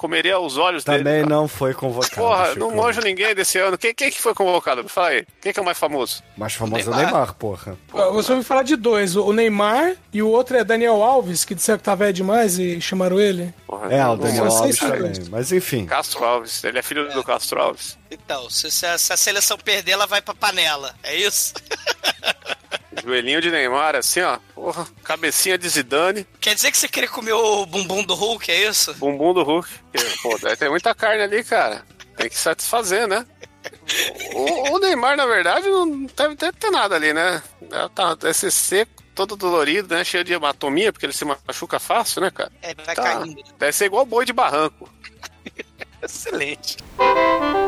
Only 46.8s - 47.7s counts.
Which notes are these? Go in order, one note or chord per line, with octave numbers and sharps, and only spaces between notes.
G4 B4 C5
E4 C5
D4
G4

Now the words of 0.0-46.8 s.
Comeria os olhos dele. Também não foi convocado. Porra, Chico. não manjo ninguém desse ano. Quem, quem que foi convocado? Me fala aí. Quem que é o mais famoso? Mais famoso é o Neymar. Neymar, porra. Você ouviu falar de dois, o Neymar e o outro é Daniel Alves, que disseram que tá velho demais e chamaram ele. Porra, É, o Daniel Alves também. segundos. Mas enfim. Castro Alves. Ele é filho do Castro Alves. Então, se, se a, se a seleção perder, ela vai pra panela. É isso? Joelhinho de Neymar, assim, ó. Porra, cabecinha de Zidane, Quer dizer que você queria comer o bumbum do Hulk, é isso? bumbum do Hulk. Pô, deve ter muita carne ali, cara. Tem que satisfazer, né? O, o Neymar, na verdade, não deve, deve ter nada ali, né? Tá, deve ser seco, todo dolorido, né? Cheio de hematomia, porque ele se machuca fácil, né, cara? É, vai Tá. caindo. Deve ser igual boi de barranco. Excelente.